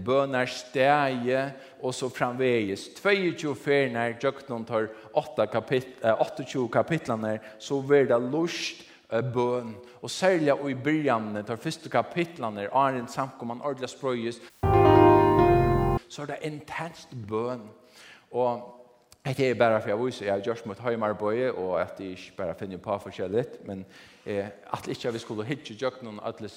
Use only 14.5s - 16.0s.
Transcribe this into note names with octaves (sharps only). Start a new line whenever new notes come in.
G#1 G4
F4
D#4
F4
A#3
F1 F4
G3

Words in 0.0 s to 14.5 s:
bønar steie, og så framvegis. 22 ferier i jøkken tar 8 kapit, 28 kapitlene, så var det lust, bøn, og særlig i byrjanene, tar første kapitlene, Arjen samkomman, ordelig sprøyes,